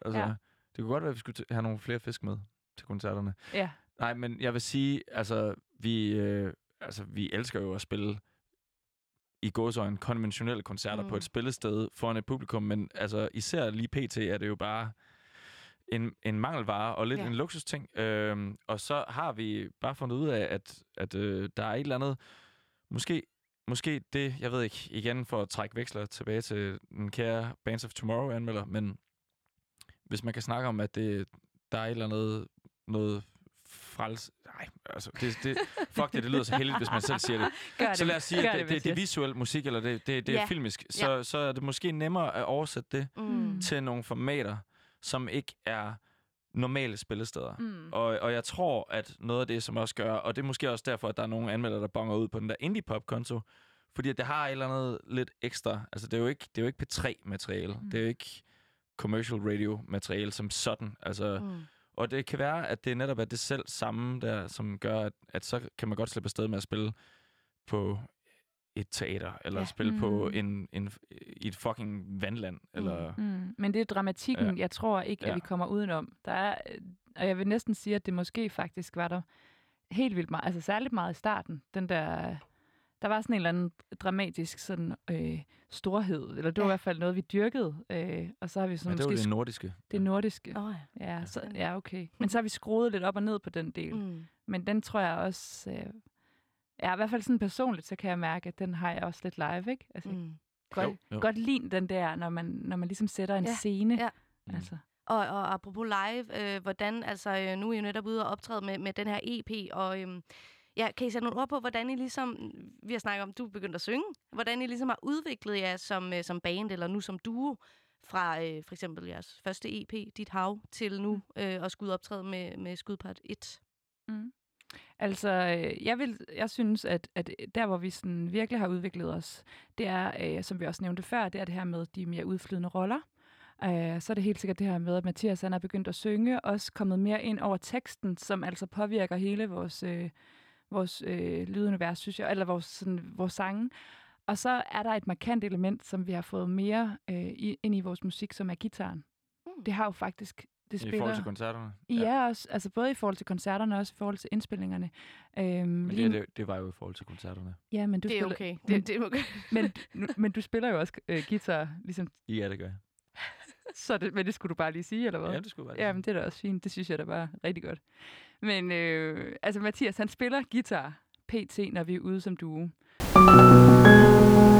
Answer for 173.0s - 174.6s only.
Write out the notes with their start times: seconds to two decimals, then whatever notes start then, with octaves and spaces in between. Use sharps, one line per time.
173.15 F#3 D6
173.28 E6
173.33 B2
173.39 E6
173.51 B2
173.68 B2
173.85 G#3 G#6
174.03 G#3
174.19 G#3
174.36 G#3